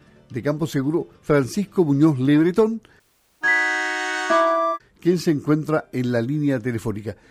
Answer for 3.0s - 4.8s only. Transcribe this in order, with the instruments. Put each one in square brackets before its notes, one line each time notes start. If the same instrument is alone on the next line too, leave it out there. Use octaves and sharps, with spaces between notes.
[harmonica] D#4 F#4 F#5 [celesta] G#6 B6
[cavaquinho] E4 [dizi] D6